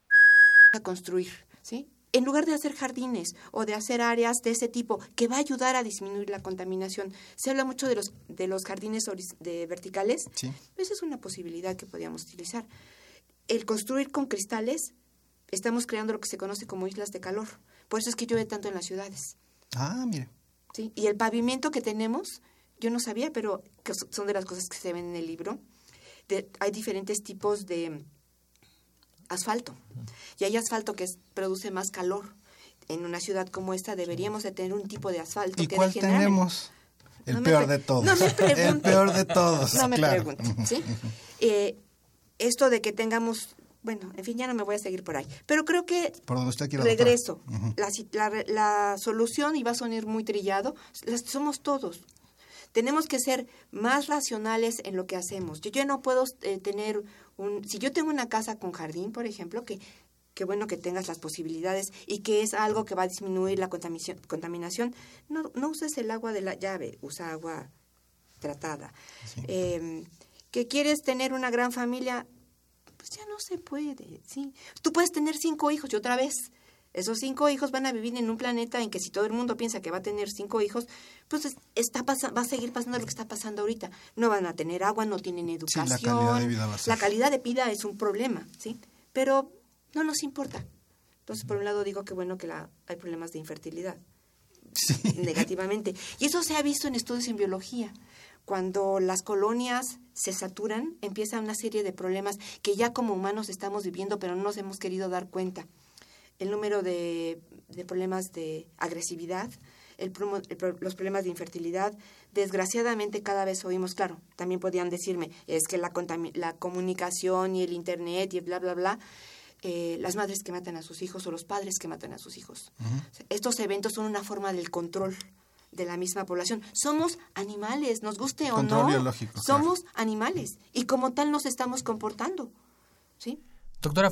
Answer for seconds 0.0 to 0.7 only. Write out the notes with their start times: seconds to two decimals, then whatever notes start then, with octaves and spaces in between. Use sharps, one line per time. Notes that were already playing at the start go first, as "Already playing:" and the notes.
0.11 G#6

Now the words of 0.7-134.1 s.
a construir, ¿sí? En lugar de hacer jardines o de hacer áreas de ese tipo que va a ayudar a disminuir la contaminación. Se habla mucho de los, de los jardines de verticales. Sí. Esa es una posibilidad que podríamos utilizar. El construir con cristales, estamos creando lo que se conoce como islas de calor. Por eso es que llueve tanto en las ciudades. Ah, mire. ¿sí? Y el pavimento que tenemos, yo no sabía, pero que so- son de las cosas que se ven en el libro. De- hay diferentes tipos de asfalto. Y hay asfalto que es- produce más calor. En una ciudad como esta deberíamos de tener un tipo de asfalto ¿Y que cuál tenemos? El No peor de todos. No me pregunte. El peor de todos. No me claro. pregunte, ¿sí? Eh, esto de que tengamos, bueno, en fin, ya no me voy a seguir por ahí. Pero creo que Por donde usted quiera. regreso. la, la solución, y va a sonar muy trillado, las- somos todos. Tenemos que ser más racionales en lo que hacemos. Yo, yo no puedo eh, tener un... Si yo tengo una casa con jardín, por ejemplo, que qué bueno que tengas las posibilidades y que es algo que va a disminuir la contaminación, no, no uses el agua de la llave, usa agua tratada. Eh, que quieres tener una gran familia, pues ya no se puede, ¿sí? Tú puedes tener cinco hijos y otra vez, esos cinco hijos van a vivir en un planeta en que si todo el mundo piensa que va a tener cinco hijos, pues es- está pasa- va a seguir pasando lo que está pasando ahorita. No van a tener agua, no tienen la educación. calidad de vida va a ser. La calidad de vida es un problema, ¿sí? Pero no nos importa. Entonces, por un lado digo que bueno que la, hay problemas de infertilidad negativamente. Y eso se ha visto en estudios en biología. Cuando las colonias se saturan, empieza una serie de problemas que ya como humanos estamos viviendo, pero no nos hemos querido dar cuenta. El número de, de problemas de agresividad, el el los problemas de infertilidad, desgraciadamente cada vez oímos, claro, también podían decirme, es que la, la comunicación y el Internet y bla, bla, bla, eh, las madres que matan a sus hijos o los padres que matan a sus hijos. O sea, Estos eventos son una forma del control de la misma población. Somos animales, nos guste o Control no. biológico, claro. Somos animales y como tal nos estamos comportando. ¿Sí? Doctora